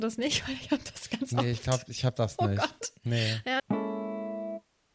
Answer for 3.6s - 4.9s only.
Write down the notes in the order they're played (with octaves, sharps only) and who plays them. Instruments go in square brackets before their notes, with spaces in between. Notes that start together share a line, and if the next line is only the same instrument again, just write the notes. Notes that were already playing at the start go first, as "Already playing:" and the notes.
[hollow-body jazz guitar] G#3 A#3 C#4 E4 A4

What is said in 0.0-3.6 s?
das nicht? Weil ich habe das ganz Nee, oft. ich glaube, ich habe das Oh nicht. Gott. Nee. Ja,